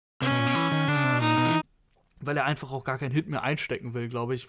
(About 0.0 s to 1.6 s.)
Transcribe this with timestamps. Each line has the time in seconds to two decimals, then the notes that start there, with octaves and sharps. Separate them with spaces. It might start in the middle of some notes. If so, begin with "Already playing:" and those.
0.22 C3 C#4
0.31 B2
0.39 A#2
0.47 B2
0.55 E3
0.72 D#3
0.88 D3 D4
0.96 C#3
1.04 C3
1.12 B2
1.20 A#2 D#4
1.38 B2
1.46 E3